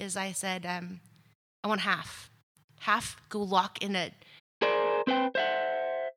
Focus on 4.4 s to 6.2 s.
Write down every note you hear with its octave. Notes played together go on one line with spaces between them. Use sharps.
G#4 A#4 C5 D5
C4 B4 C5 G5
C5 E5 F#5